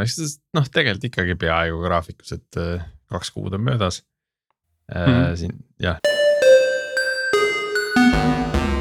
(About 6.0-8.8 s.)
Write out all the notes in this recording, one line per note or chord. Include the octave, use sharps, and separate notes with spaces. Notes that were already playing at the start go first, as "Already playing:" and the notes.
D5
C5
G6
G#4
F#6
B3
G#1
C#2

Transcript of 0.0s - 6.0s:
eks noh, tegelikult ikkagi peaaegu graafikus, et äh, kaks kuud on möödas mm. -hmm. siin jah,